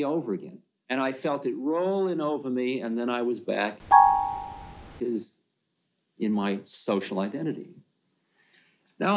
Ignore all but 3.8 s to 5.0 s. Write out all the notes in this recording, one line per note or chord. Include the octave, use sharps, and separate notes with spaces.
G5 G#5 A#5 C#6 G#6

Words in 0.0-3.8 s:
over again. And I felt it rolling over me, and then I was back